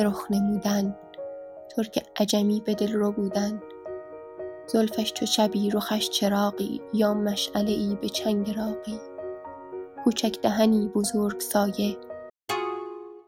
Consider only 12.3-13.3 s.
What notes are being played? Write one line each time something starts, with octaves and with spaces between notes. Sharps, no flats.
F4 F#4 G#4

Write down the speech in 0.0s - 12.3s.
رخ نمودن ترک عجمی به دل رو بودن. زلفش چو شبی رخش چراغی یا مشعله ای به چنگ راقی کوچک دهنی بزرگ سایه